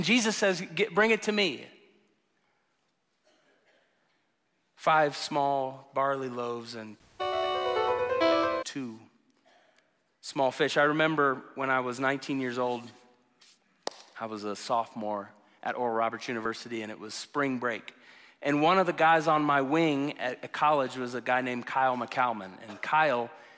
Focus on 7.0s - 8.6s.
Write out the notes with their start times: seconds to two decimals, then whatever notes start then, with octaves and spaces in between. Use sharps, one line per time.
7.20 F#4 D5
7.32 E5
7.43 D5
7.55 C5
7.65 B4
7.76 A4
7.88 B4
7.99 B4
8.09 C5
8.21 E4 E5
8.32 D5
8.43 C5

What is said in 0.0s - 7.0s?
Jesus says, Bring it to me. Five small barley loaves and